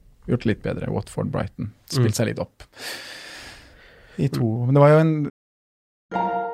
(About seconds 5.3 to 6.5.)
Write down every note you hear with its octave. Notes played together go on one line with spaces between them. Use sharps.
A#4 F5 A#5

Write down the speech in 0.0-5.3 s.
gjort litt bedre. Watford, Brighton. Spilt Mm. seg litt opp. I to. Men det var jo en,